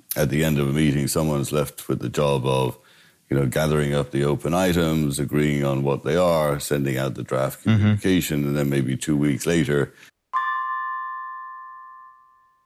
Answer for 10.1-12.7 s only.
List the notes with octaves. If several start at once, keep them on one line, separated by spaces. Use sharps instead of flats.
C6 D6 A6